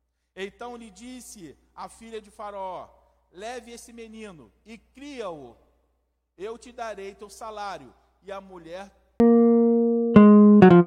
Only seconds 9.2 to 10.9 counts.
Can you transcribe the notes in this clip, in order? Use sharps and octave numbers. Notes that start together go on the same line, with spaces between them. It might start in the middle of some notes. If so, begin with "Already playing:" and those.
Already playing: A#3
G#3
F#3
F3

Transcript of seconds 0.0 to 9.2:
Então lhe disse a filha de Faraó: Leve esse menino e cria-o. Eu te darei teu salário. E a mulher